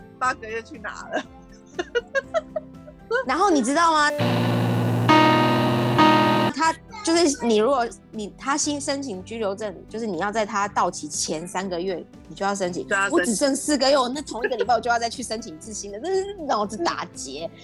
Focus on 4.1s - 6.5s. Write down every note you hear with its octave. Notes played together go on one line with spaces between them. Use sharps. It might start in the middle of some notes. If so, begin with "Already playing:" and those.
Already playing: D4
A#2 F3 B3
B2 G#3 B3 D4 D#4 F4
B2 G#3 B3 D4 D#4 F4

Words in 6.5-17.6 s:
他就是你，如果你他新申请居留证，就是你要在他到期前三个月，你就要申请。我只剩四个月，我那同一个礼拜我就要再去申请一次新的，真是脑子打结。